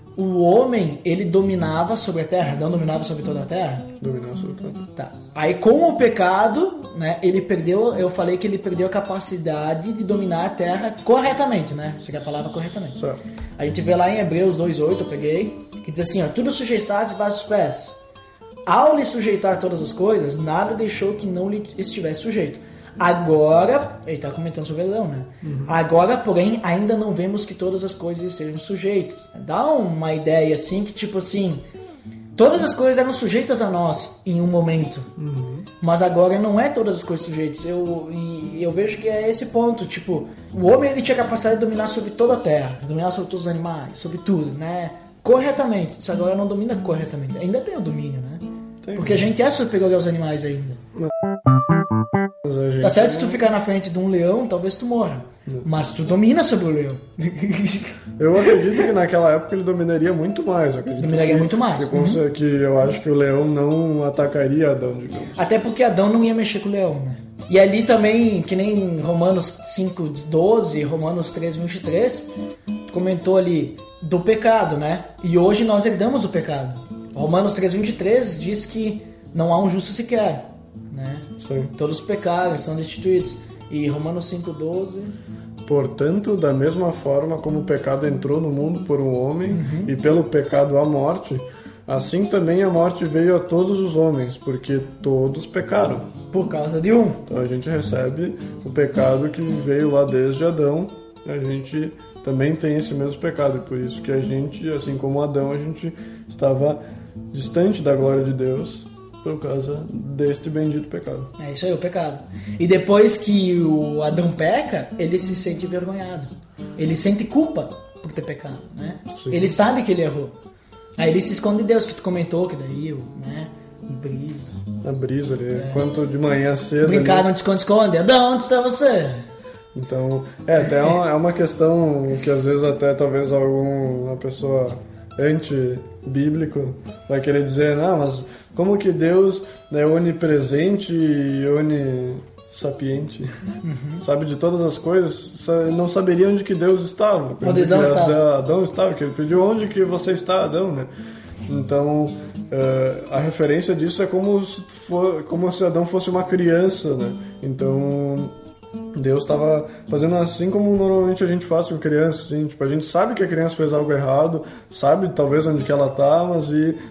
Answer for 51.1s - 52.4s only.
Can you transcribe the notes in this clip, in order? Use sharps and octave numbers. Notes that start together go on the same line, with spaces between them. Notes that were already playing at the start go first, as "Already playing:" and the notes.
Already playing: E5
G3
C3 D5
E3 G3
A2
G3